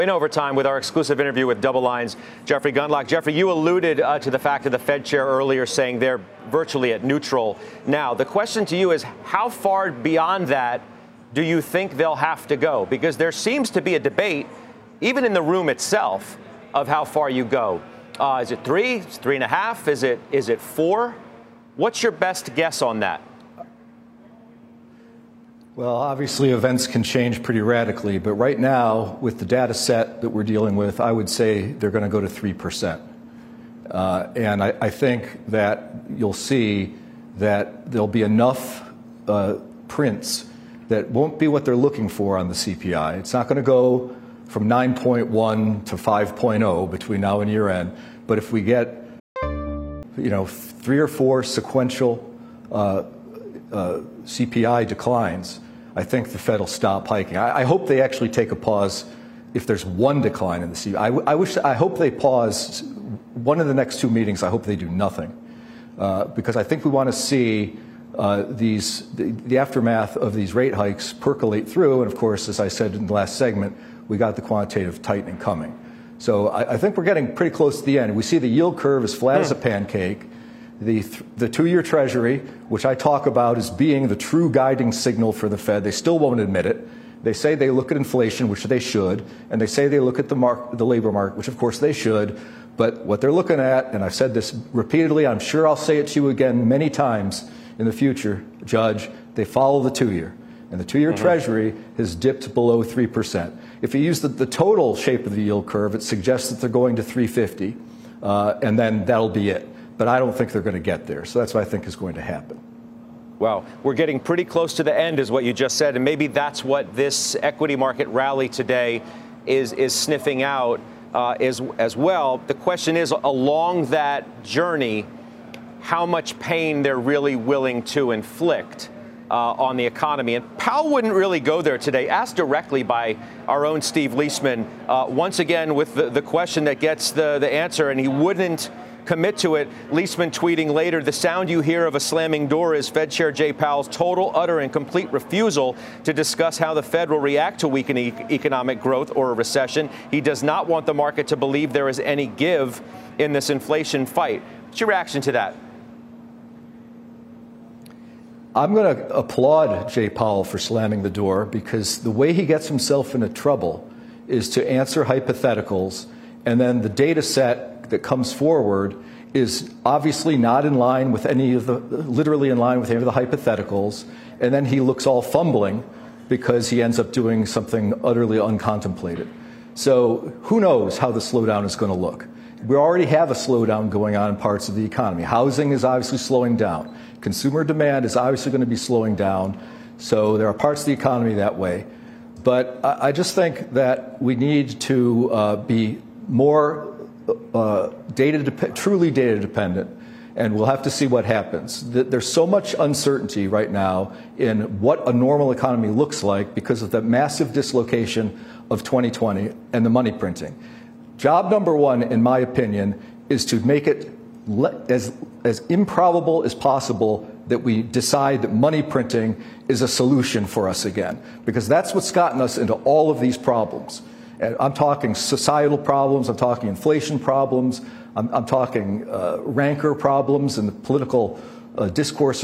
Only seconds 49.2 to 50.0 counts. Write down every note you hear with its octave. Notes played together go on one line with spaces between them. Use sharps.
C5
D2 D5
D2